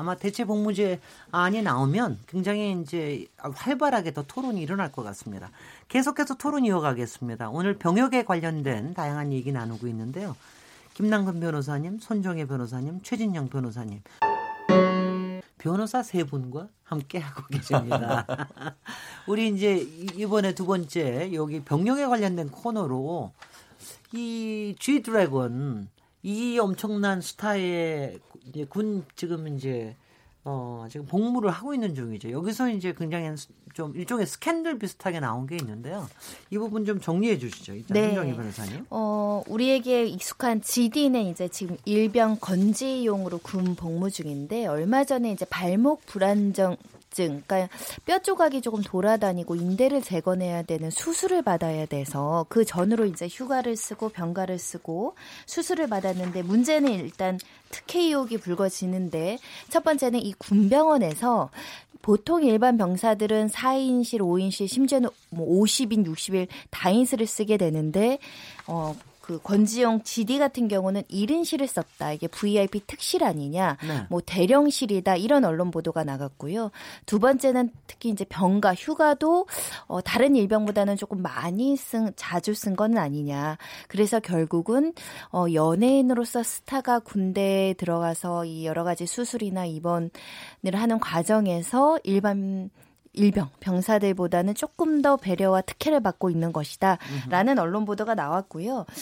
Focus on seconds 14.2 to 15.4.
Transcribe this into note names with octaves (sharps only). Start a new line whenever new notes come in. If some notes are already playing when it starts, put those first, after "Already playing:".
A5
F#3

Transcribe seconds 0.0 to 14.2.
아마 대체 복무제 안이 나오면 굉장히 이제 활발하게 더 토론이 일어날 것 같습니다. 계속해서 토론 이어가겠습니다. 오늘 병역에 관련된 다양한 얘기 나누고 있는데요. 김남근 변호사님, 손정혜 변호사님, 최진영 변호사님,